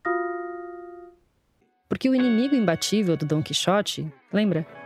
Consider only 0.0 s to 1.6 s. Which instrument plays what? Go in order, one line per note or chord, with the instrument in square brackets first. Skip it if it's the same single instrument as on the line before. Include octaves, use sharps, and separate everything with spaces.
[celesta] F4 F#4 F5 D#6 F6 A#6